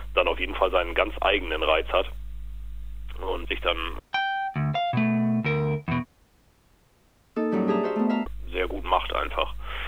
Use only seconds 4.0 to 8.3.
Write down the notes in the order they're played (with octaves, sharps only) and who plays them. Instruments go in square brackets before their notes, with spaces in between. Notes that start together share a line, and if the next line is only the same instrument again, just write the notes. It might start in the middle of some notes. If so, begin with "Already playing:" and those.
[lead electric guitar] G5
D2
F5
B2 A3
D2 A#4
E2 B2
[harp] A#3 D#4 A4
F#2 A#2 F#3 G3 G4
D4 G4 G#4 E5 A5 A#5
F#4 C5 E5 F5
A3 B3
E5 F5 A#5